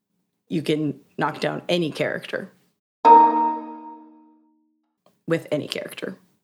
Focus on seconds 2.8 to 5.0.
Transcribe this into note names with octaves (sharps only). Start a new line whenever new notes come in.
A#3 D#4 A#4